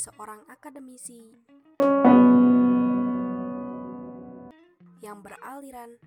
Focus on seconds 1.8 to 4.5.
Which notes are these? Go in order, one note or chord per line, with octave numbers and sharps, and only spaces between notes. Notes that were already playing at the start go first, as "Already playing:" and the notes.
Already playing: C#4
B3